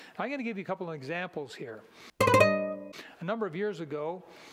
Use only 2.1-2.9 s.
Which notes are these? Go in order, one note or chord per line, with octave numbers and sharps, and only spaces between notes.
C5
B4
C5
D#5